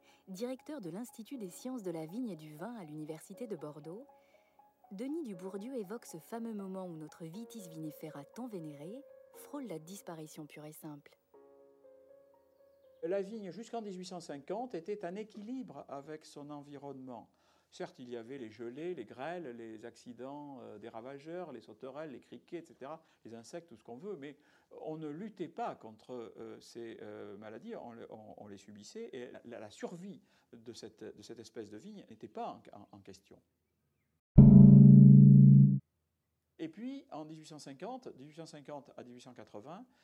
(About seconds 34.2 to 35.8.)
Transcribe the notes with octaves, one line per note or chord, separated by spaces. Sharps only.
C#3 G3 A3